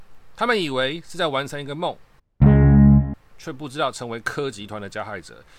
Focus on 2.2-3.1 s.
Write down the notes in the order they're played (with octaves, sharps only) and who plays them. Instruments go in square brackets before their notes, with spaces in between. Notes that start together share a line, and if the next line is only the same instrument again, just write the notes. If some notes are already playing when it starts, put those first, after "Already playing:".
[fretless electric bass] C#2 G#3